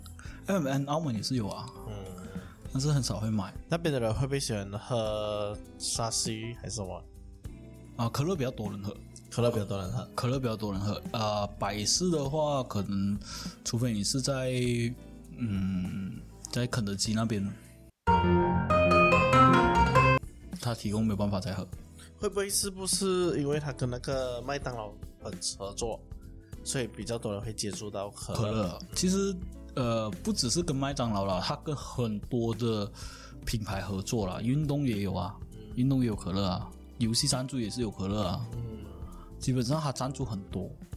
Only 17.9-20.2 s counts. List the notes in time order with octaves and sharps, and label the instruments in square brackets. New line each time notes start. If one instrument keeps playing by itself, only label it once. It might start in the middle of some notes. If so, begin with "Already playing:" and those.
[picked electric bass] F2 [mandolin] A#4
[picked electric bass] F3
F1
F1
[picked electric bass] F2 [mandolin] D#5
[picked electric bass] F3 [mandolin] D#5
[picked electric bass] F1
[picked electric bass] F1 [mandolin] C5
[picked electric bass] C3 [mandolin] C4
[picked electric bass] F3
[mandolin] A#3
[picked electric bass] C2
[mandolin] A#4
[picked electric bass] C2
[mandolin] A#4
[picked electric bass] C3 [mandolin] C5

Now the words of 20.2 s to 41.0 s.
他提供没有办法再喝。会不会是不是因为他跟那个麦当劳很合作，所以比较多人会接触到可乐？可乐其实呃不只是跟麦当劳啦，它跟很多的品牌合作啦，运动也有啊，运动也有可乐啊，游戏赞助也是有可乐啊，嗯，基本上它赞助很多。